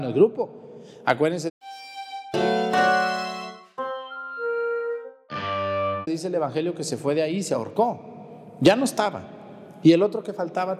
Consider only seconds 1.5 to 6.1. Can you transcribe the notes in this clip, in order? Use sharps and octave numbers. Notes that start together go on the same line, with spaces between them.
G5
F#3 A3 B3 F5
F#4 C#5 D5 E5 C6
C4 C6
F6
A#4
D2 G2 D5